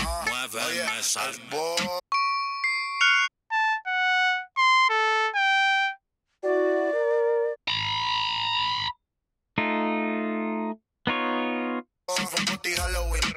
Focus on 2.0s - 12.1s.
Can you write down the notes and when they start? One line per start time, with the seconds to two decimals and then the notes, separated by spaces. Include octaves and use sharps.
2.12 C#6 D7
2.64 C7
3.01 F6 F#6 C#7 F7
3.51 A5
3.87 F#5
4.57 C6
4.89 A4
5.35 G5
6.43 E4 F#4 D5
6.93 A#4
7.68 A#5 B5
9.58 A3 D#4 F4
11.07 B3 D#4 F4 C#5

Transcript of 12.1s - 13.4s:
fue puti Halloween,